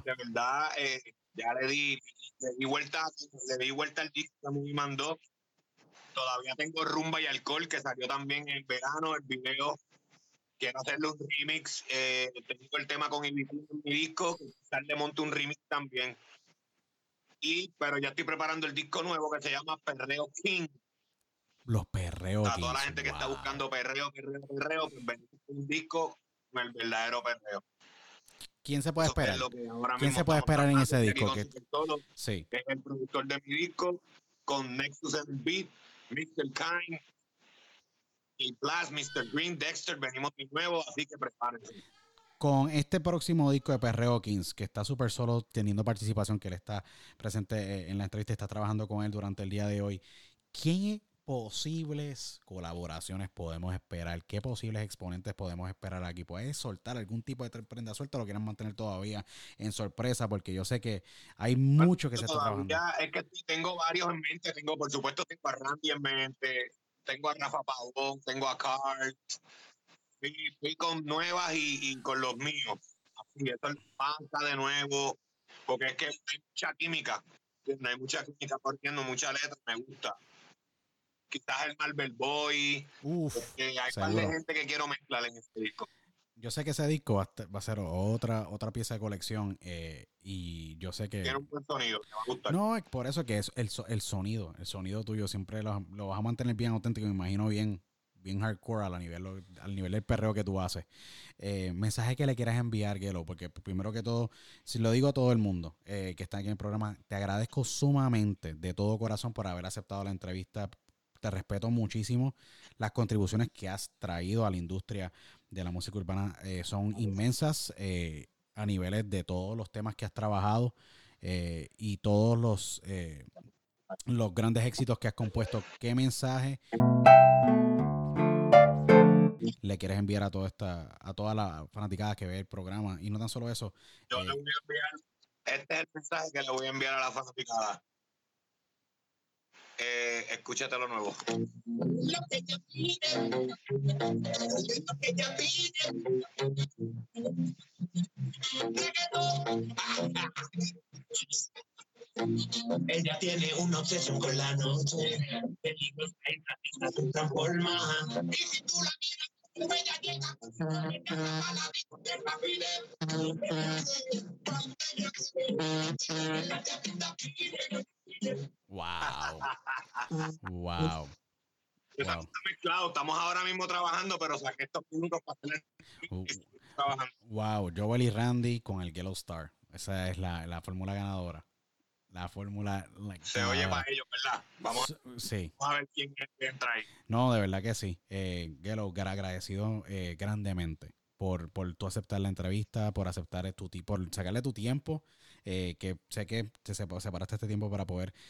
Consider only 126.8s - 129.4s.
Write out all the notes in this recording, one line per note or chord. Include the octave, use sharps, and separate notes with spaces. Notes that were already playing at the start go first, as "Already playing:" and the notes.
Already playing: B2 A3
C2 E5 G5
B2 A3
D2
D3 F3 A3
D2 D5 F5
D3 F3 A3 A4 C5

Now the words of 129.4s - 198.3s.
le quieres enviar a toda esta, a toda la fanaticada que ve el programa? Y no tan solo eso. Yo le voy a enviar, este es el mensaje que le voy a enviar a la fanaticada. Eh, escúchate lo nuevo. lo que ella pide, lo que ella pide. Ella tiene una obsesión con la noche. Peligros hay una se transforma. Y si tú la miras, ella llega. Ella a la discoteca, pide. wow. wow. Wow. mezclado, estamos ahora mismo trabajando, pero saqué estos minutos para hacer Uh, trabajando. Wow, Joel y Randy con el Yellow Star. Esa es la, la fórmula ganadora. La fórmula. like, Se oye para ellos, ¿verdad? Vamos, Sí, vamos a ver quién entra ahí. no, de verdad que sí. Eh, Gelo, gra- agradecido eh, grandemente por, por tú aceptar la entrevista, por aceptar tu por sacarle tu tiempo, eh, que sé que te separaste este tiempo para poder